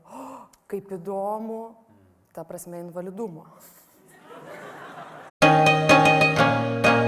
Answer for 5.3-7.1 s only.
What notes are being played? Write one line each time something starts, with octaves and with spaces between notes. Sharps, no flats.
D#3 C#4 D#5
D#5
D#3 C#4 D#5
D#5
D#5
A#2 A#3 C#4
A#2 A#3 C#4 D#5